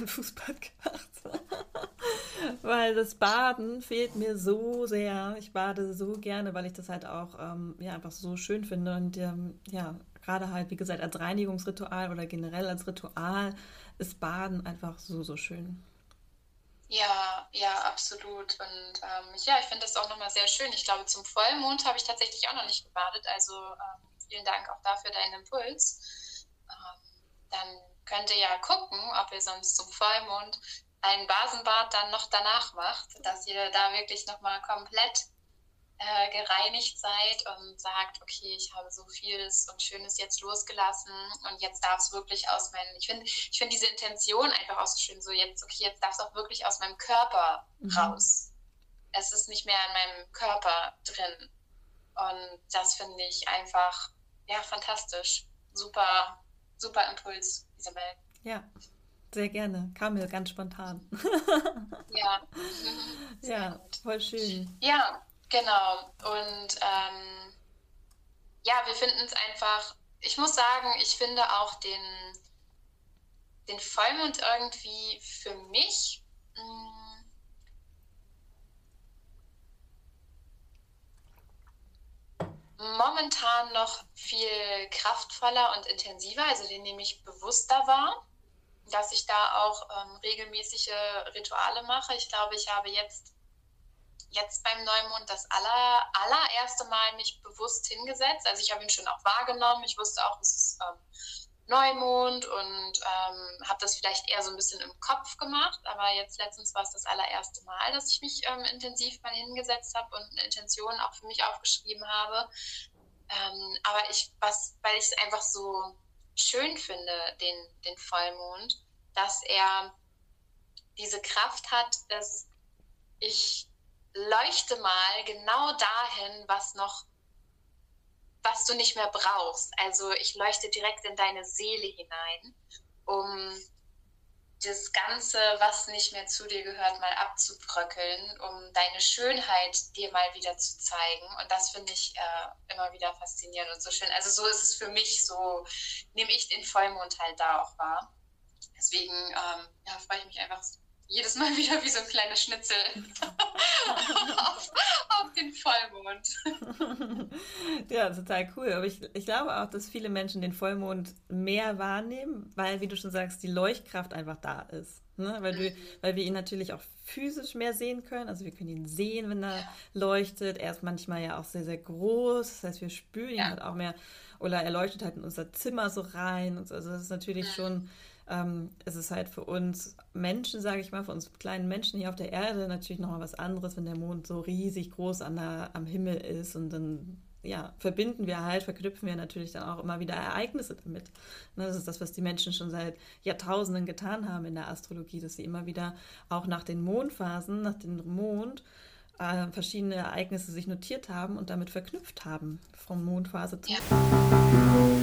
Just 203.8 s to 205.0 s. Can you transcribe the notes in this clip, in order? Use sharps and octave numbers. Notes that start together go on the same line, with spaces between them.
C2
C2
C2
B2
B3